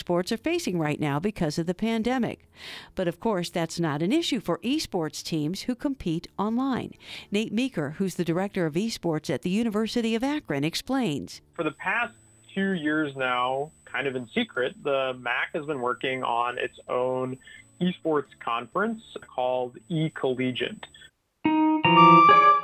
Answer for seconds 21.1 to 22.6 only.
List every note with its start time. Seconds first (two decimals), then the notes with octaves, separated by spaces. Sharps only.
21.45 D#4
21.85 E3 F3 A#5
21.96 D6
22.29 G#4 C#5 D5